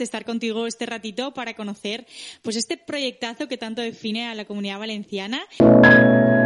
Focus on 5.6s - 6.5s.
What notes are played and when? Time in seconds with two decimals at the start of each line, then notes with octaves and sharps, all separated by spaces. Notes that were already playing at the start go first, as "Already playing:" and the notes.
Already playing: B2 A3 C#4 E4
5.83 G#6